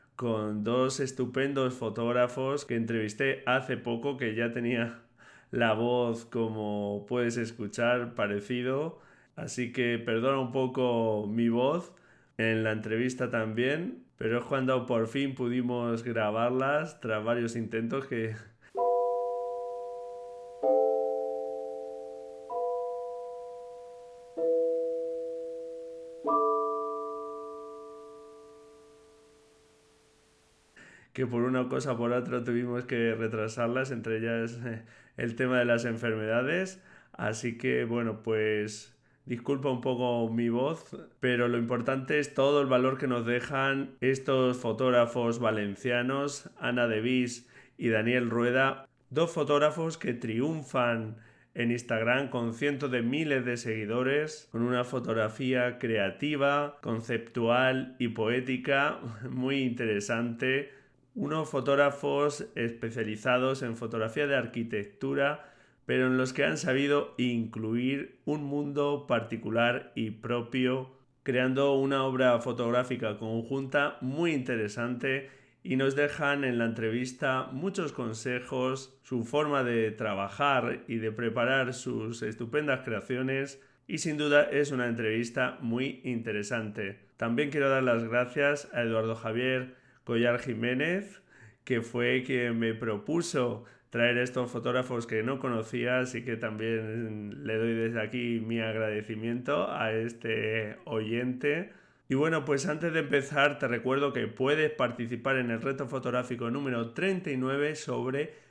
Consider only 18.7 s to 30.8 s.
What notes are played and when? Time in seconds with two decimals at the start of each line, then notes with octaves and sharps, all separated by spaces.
18.75 G4 B4 F5 B5
20.63 D4 A4 C5 E5 G5
22.50 B4 F5 B5
24.37 E4 B4 E5
26.24 D4 A4 E5 B5 D6